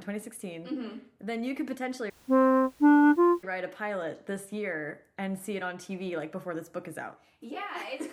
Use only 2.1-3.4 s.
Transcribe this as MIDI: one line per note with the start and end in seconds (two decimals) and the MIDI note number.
2.28 2.65 60
2.81 3.11 62
3.16 3.32 65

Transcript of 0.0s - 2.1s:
2016. Mm-hmm. Then you could potentially